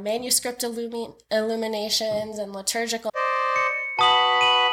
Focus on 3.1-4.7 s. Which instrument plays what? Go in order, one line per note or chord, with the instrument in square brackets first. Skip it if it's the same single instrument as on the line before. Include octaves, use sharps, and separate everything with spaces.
[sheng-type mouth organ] C5 D5 D#5
[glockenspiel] C#7
[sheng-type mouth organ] F#4 B4 B5 [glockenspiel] A5 D#6 F#7
[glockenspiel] D#7 F#7